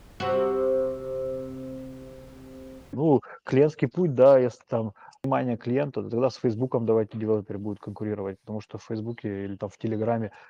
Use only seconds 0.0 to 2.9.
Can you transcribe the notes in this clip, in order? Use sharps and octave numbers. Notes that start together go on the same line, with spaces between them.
C3 F#4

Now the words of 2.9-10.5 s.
Ну, клиентский путь, да, если там внимание клиента, тогда с Фейсбуком давайте девелопер будет конкурировать, потому что в Фейсбуке или там в Телеграме,